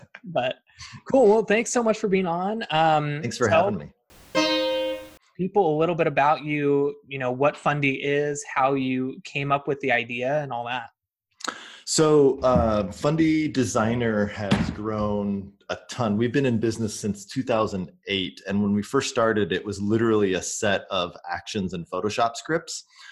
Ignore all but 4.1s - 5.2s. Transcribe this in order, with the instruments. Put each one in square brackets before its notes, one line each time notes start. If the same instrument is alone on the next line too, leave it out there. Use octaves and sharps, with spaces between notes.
[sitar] D#4 C5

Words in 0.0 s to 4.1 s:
but cool. Well, thanks so much for being on. Um, thanks for having me.